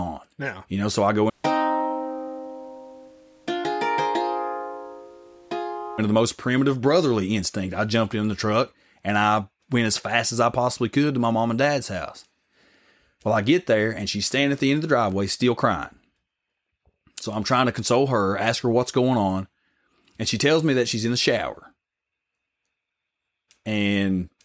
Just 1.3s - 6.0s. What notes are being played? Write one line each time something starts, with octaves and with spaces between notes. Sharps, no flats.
C4 D#4
D4 F4
F4 G#4
A#4 D5
G#4 C5
F4 G#4
F4 G#4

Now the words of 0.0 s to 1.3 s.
on. Now, You know, so I go